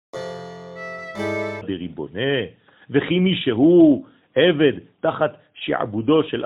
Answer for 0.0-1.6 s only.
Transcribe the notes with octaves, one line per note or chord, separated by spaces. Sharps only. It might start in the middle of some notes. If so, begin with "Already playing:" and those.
F2 C3 F3
E5
G#2 G3 G#3 E4 G4 A4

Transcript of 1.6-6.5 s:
דריבונה, וכי מי שהוא עבד תחת שעבודו של